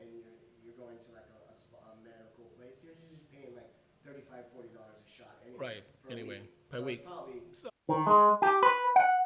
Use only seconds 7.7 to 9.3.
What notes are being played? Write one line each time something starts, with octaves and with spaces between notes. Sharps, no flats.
D#3
G#3
G4
B4
F#5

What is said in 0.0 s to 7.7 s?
and you're, you're going to like a, a, spa, a medical place, you're usually paying like thirty-five, forty dollars a shot anyway. Right, anyway, week. per so week. Probably, So